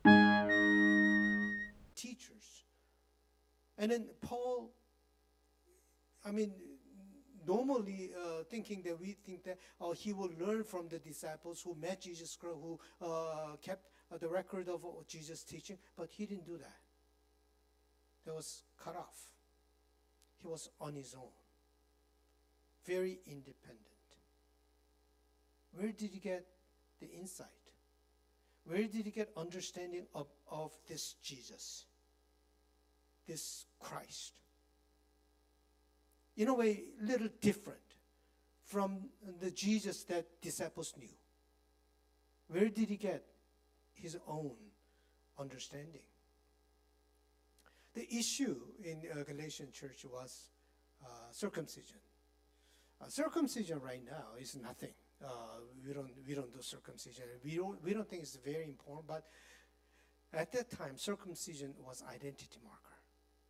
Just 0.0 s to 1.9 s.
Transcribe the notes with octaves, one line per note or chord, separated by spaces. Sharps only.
G#2 G#5
A#6